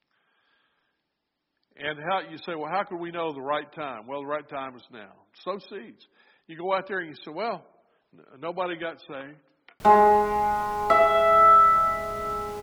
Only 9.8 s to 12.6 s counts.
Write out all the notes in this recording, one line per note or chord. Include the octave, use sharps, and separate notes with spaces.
G#3
E5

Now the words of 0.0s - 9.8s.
And how you say, well, how can we know the right time? Well, the right time is now. Sow seeds. You go out there and you say, well, nobody got saved.